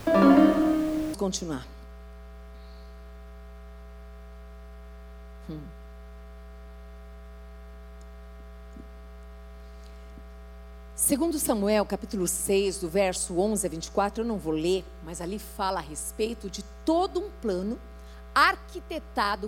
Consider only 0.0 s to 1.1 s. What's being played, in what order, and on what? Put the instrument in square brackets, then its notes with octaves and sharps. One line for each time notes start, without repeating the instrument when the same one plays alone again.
[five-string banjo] E4
G3
C#4
F4
D#4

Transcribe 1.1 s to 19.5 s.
continuar. Segundo Samuel, capítulo 6, do verso 11 a 24, eu não vou ler, mas ali fala a respeito de todo um plano arquitetado